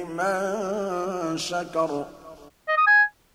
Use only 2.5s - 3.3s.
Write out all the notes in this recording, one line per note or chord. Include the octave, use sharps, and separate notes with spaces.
D#5
D#6
G#5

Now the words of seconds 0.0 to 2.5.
مَن شَكَرَ